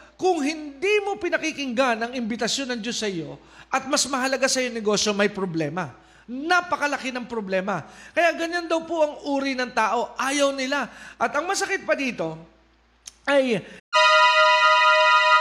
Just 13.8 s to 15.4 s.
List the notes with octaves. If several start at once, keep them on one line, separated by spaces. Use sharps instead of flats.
D#5 B5 D#6 F6